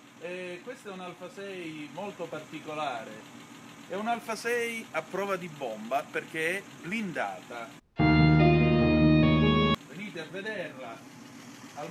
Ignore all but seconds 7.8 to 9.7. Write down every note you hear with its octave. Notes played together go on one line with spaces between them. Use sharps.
D#2 F5
D#3
F4 D#5
A#3
D#2
D#3
D#2 C#5
G#3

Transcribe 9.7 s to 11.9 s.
Venite a vederla. Al